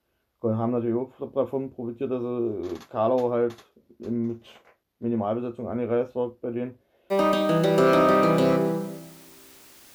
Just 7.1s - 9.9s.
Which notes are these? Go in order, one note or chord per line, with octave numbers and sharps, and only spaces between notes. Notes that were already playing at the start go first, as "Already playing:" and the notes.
Already playing: G3
D#4
D#4
E3
G3
C3
D#4
G3
E3
C3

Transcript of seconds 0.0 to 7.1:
Und haben natürlich auch davon profitiert, dass Karlau halt im- mit Minimalbesetzung angereist war bei denen.